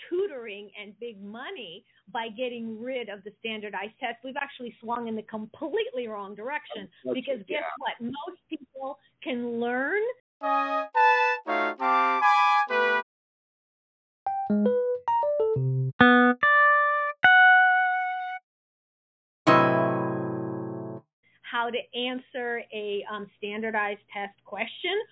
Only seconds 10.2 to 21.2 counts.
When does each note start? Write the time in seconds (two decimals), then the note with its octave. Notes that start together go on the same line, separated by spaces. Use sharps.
10.43 C#4 D#5 G#5
10.95 B4 A5
11.47 A3 D#4 F4 F#4 C#5 F5
11.81 C4 G4 F5 A5 D6
12.22 G#5 B5 D6
12.70 A3 B3 G4 B4
14.26 G5
14.50 G#3
14.66 B4
15.08 A#5
15.23 D5
15.40 A4
15.56 C3
16.01 B3
16.43 D5
17.24 F#5
19.47 A2 C3 F#3 E4 B4 D#5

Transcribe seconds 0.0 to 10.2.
tutoring and big money by getting rid of the standardized test, we've actually swung in the completely wrong direction. because guess yeah. what? Most people can learn